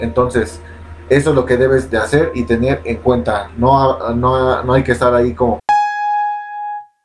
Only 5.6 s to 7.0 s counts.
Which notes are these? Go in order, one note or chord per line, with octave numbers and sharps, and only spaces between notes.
G#5